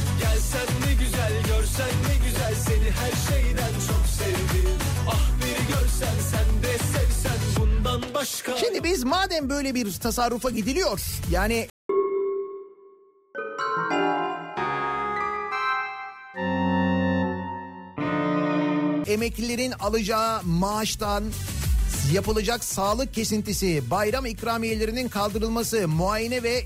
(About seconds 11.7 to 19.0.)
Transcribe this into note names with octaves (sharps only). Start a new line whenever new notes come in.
G4
A4 C#5
C6 C#6 E6 F6 G6
E3 A#5 C#6
D4 F4 G4 D#5 F#5 G#5 B5 F7
F5 C6
C#2 F#4 G#4 A#5
D6 B6
G5 C6 E6
F#2 F#3 C4 A5 A#5
D3 F3 D4 D#4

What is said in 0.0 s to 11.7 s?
Gelsen ne güzel görsen ne güzel Seni her şeyden çok sevdim. Ah bir görsen sen de sevsen bundan başka. Şimdi biz madem böyle bir tasarrufa gidiliyor yani